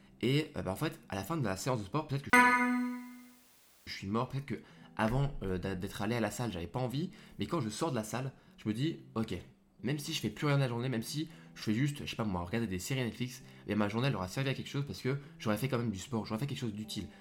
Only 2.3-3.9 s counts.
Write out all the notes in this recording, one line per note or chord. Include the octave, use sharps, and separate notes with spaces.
B3 C7